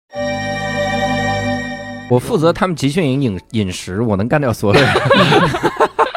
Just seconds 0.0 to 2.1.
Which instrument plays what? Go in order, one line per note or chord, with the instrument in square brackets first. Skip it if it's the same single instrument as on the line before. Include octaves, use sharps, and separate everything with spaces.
[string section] G#1 B3 D5 G5 A#6